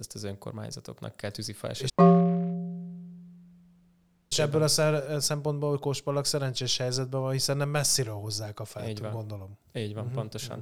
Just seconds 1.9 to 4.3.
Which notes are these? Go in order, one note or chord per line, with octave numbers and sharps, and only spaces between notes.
F3 G4 F5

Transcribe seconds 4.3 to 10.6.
És ebből a szer- szempontból hogy Kóspalak szerencsés helyzetben van, hiszen nem messziről hozzák a fát, Így van. gondolom. Így van, uh-huh. pontosan.